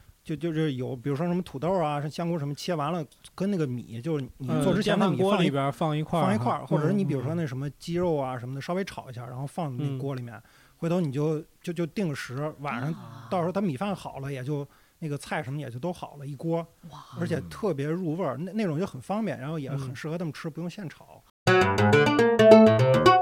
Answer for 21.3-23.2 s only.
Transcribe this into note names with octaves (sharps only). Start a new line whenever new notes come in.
F#3
G2
G#2
D3
D4
A#3
A3
A4
A2
C3
D#2
F#4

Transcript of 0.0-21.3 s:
就就是有比如说什么土豆啊、是香菇什么切完了，跟那个米就是你做之前的米放里边放一块儿放一块儿，或者是你比如说嗯那什么鸡肉啊什么的，稍微炒一下，然后放那嗯锅里面，回头你就就就定时，晚上到时候他米饭好了，也就那个菜什么也就都好了，一锅，而且特别入味儿，那那种就很方便，然后也很嗯适合他们吃，不用现炒。